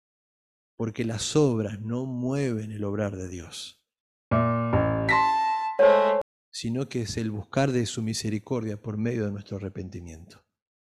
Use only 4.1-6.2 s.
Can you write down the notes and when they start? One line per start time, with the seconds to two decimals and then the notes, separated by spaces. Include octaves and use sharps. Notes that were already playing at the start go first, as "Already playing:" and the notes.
4.31 A#2 E5
4.73 A1
5.09 A5 C6 A#6 B6
5.79 G#3 A3 C5 C#5